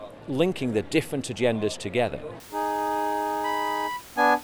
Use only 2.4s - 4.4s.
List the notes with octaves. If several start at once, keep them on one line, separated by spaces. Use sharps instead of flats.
D#4 G#4
B5
B3 D4 G#5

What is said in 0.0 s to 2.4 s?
linking the different agendas together